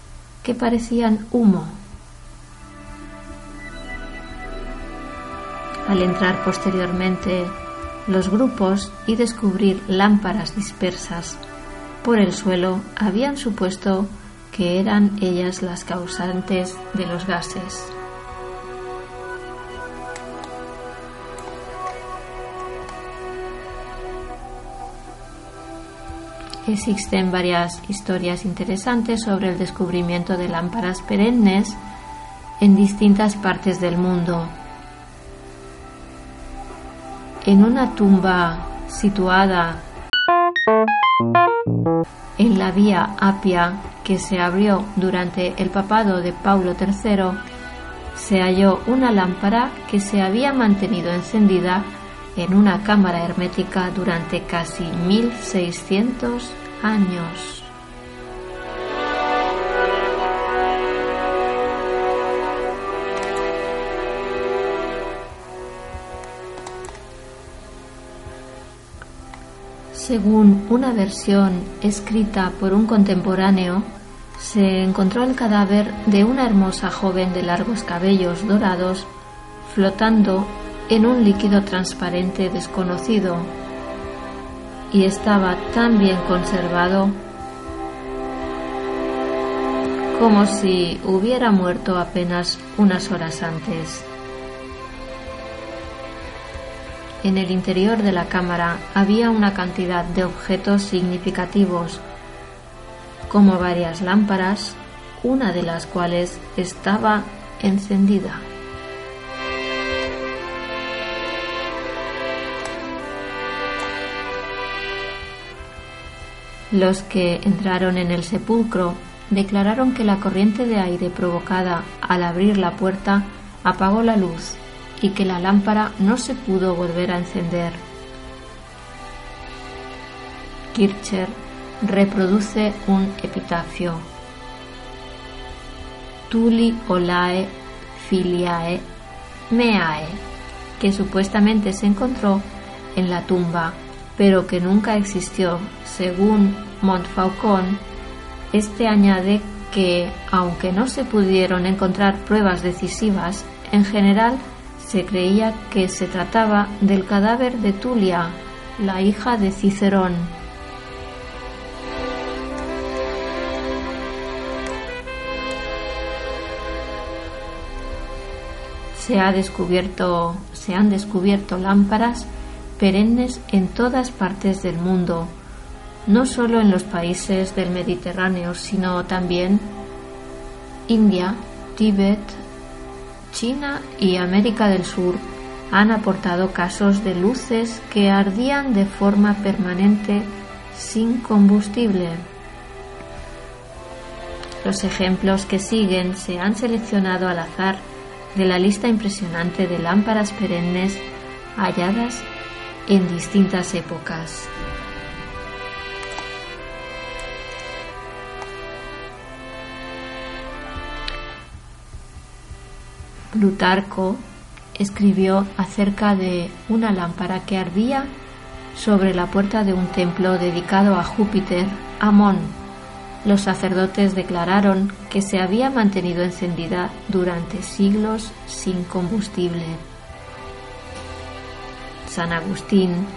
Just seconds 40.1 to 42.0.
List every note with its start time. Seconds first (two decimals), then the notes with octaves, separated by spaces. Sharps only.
40.13 F#6
40.28 F4
40.56 A#6
40.67 A3
40.88 G#5
41.03 C6
41.20 A#2
41.35 F4
41.47 A#4
41.66 A#1
41.86 E3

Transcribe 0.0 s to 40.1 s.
que parecían humo. Al entrar posteriormente los grupos y descubrir lámparas dispersas por el suelo, habían supuesto que eran ellas las causantes de los gases. Existen varias historias interesantes sobre el descubrimiento de lámparas perennes en distintas partes del mundo. En una tumba situada